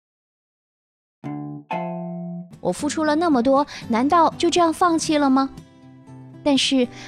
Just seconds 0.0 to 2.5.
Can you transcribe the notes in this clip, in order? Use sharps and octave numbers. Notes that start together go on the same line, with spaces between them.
D2 D3
F3 C5 E5 F#5 G#5 A5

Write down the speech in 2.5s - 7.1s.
我付出了那么多，难道就这样放弃了吗？但是